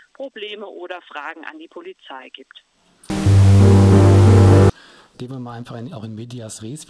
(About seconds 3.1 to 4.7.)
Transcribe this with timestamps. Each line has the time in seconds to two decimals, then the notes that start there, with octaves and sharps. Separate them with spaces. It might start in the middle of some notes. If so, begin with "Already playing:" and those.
Already playing: D#3 G3
3.26 G2
3.60 A#2
3.92 D3 F3
4.26 A#2 D3
4.51 D3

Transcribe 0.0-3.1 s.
Probleme oder Fragen an die Polizei gibt.